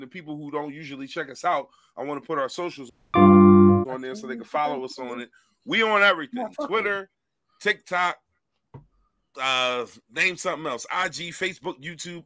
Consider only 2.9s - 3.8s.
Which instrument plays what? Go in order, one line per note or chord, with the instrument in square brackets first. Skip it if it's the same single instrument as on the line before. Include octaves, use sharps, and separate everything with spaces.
[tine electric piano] G2 F4 D6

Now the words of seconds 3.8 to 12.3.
on there so they can follow us on it. We on everything: Twitter, TikTok, uh, name something else, IG, Facebook, YouTube,